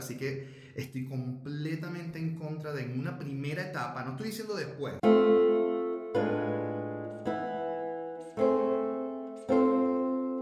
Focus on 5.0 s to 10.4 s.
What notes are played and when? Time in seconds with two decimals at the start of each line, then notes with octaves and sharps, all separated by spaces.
5.03 A3 C4 F4 A4
6.14 A2 G#3 D4 F4 B4
7.25 E3 B3 E4
8.37 A3 C4 G#4 C5
9.49 C4 F4 A4 C5